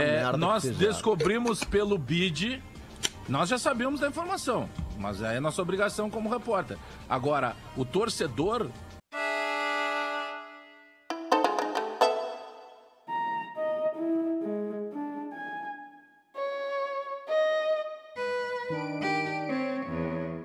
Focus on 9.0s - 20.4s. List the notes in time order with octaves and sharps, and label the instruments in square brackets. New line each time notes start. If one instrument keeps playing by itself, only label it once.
[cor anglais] D4 [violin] G#4 E5
[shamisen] E4
D#4 A4 C5
G#3 F4
G#3 D#4
A3 G4
B3 A4 E5
[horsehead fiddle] A#5
D#5
E4
G#3
D4
G#5
[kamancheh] C#5
D#5
[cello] B4
[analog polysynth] D#3 D4 D7
[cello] G4
[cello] C4 [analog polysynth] C#5
[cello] E2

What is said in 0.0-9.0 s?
É, merda que Nós fizeram. descobrimos pelo BID, nós já sabíamos da informação, mas é nossa obrigação como repórter. Agora, o torcedor,